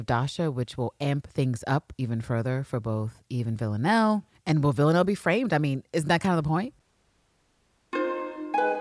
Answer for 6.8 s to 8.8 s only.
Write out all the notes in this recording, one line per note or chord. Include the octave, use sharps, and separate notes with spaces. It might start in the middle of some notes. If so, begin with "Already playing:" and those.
D#4 F4 C5
G#3 B4 G#5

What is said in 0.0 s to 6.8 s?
of Dasha, which will amp things up even further for both Eve and Villanelle. And will Villanelle be framed? I mean, isn't that kind of the point?